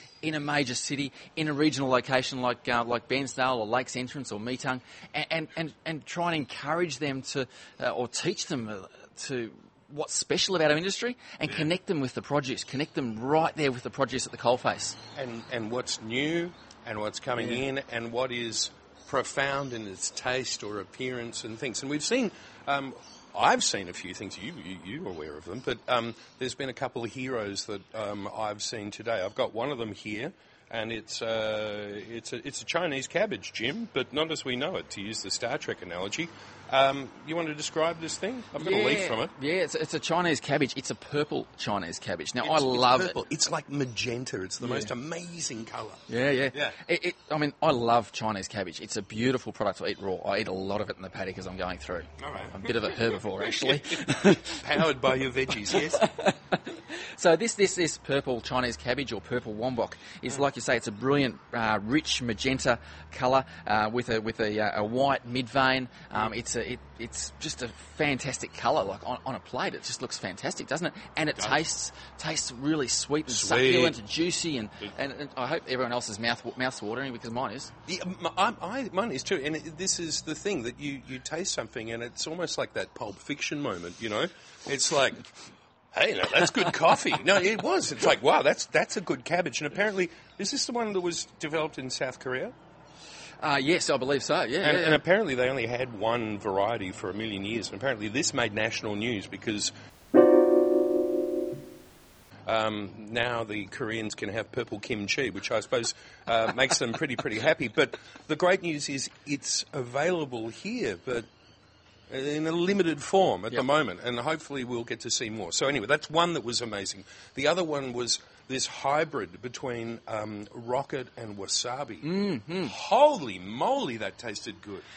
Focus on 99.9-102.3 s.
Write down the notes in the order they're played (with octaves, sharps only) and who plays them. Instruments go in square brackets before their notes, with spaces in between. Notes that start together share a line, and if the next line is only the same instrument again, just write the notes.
[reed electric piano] C4 D#4 F4 F#4 C5 D5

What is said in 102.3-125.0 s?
um, now the Koreans can have purple kimchi, which I suppose uh, makes them pretty pretty happy. But the great news is it's available here, but in a limited form at the moment, and hopefully we'll get to see more. So anyway, that's one that was amazing. The other one was this hybrid between um, rocket and wasabi. Mm-hmm. Holy moly, that tasted good.